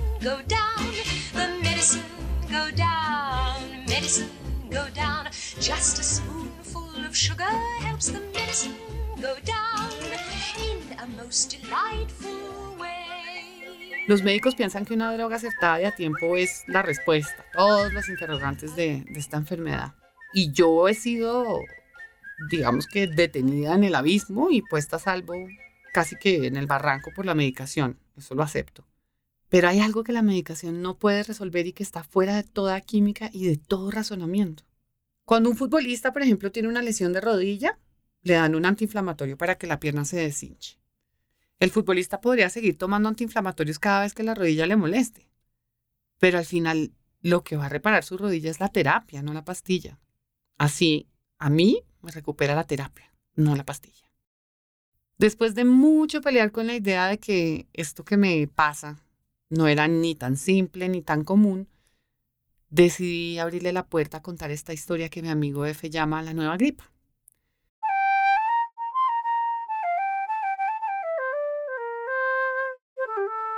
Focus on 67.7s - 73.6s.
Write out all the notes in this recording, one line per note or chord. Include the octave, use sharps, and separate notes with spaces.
A5
G5
A5
A#5
A#5
C6
A#5
A#5
A5
F5
G5
A5
G5
G5
A5
A5
G5
E5
C5
D5
C5
A#4
C5
C5
A4
G4
A4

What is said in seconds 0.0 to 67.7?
go down, the medicine go down, medicine go down. Just a spoonful of sugar helps the medicine go down in a most delightful los médicos piensan que una droga acertada y a tiempo es la respuesta a todos los interrogantes de, de esta enfermedad. Y yo he sido, digamos que, detenida en el abismo y puesta a salvo casi que en el barranco por la medicación. Eso lo acepto. Pero hay algo que la medicación no puede resolver y que está fuera de toda química y de todo razonamiento. Cuando un futbolista, por ejemplo, tiene una lesión de rodilla, le dan un antiinflamatorio para que la pierna se deshinche. El futbolista podría seguir tomando antiinflamatorios cada vez que la rodilla le moleste, pero al final lo que va a reparar su rodilla es la terapia, no la pastilla. Así, a mí me recupera la terapia, no la pastilla. Después de mucho pelear con la idea de que esto que me pasa no era ni tan simple ni tan común, decidí abrirle la puerta a contar esta historia que mi amigo F llama la nueva gripa.